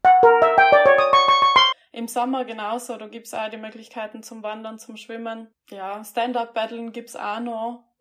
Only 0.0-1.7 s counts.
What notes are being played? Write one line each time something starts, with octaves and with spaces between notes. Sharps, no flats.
F#5
A#4
E5
G5
D5
C#5
D#6
C#6
C#6
C#6
C6